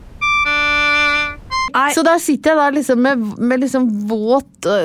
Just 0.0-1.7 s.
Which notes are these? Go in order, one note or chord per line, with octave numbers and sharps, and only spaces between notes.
D6
D4
C6